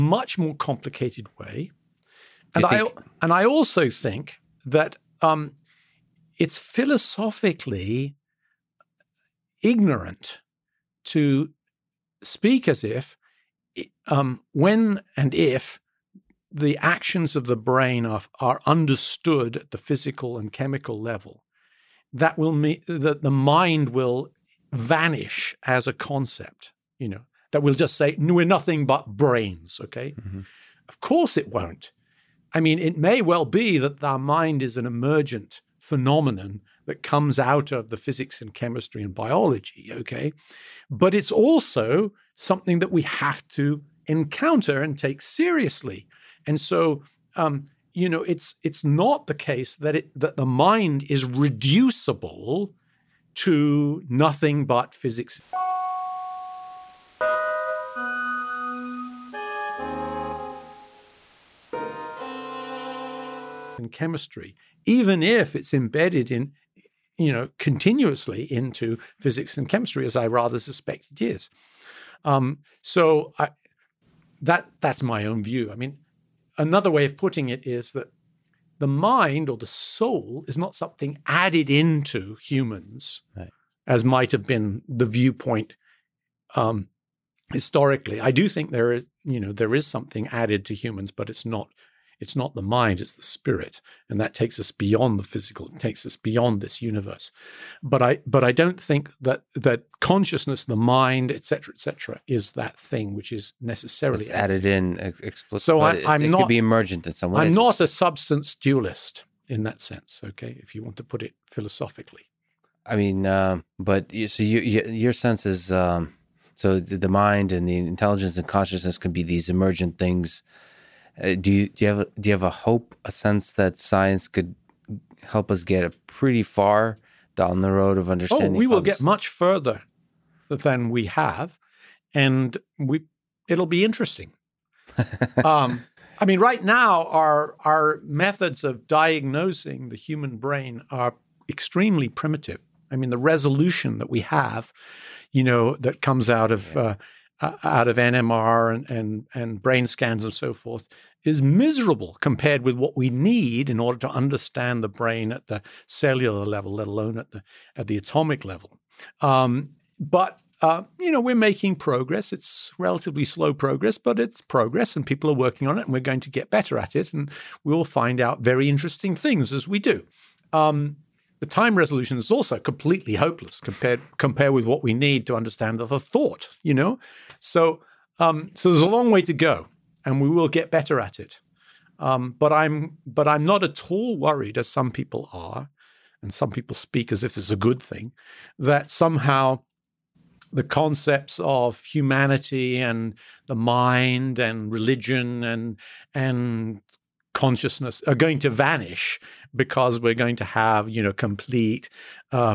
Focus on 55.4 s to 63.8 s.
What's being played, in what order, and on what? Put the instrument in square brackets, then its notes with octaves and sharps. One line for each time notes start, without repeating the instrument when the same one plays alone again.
[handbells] F#5 C#6
C5 D#5 B5 D#6 F#6
[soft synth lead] B3 [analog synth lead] D#6 [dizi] F#6
[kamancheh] G#4 [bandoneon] D5 G#5 G6
[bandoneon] D#2 C4 [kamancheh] G#4
[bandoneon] D#4 F4 D#6 [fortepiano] A#4
[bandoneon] D3 B4 [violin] C4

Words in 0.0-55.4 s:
much more complicated way, and I and I also think that um, it's philosophically ignorant to speak as if um, when and if the actions of the brain are, are understood at the physical and chemical level, that will mean that the mind will vanish as a concept, you know, that we'll just say, we're nothing but brains, okay? Mm-hmm. Of course it won't. I mean, it may well be that our mind is an emergent phenomenon that comes out of the physics and chemistry and biology, okay? But it's also something that we have to encounter and take seriously. And so, um, you know, it's it's not the case that it that the mind is reducible to nothing but physics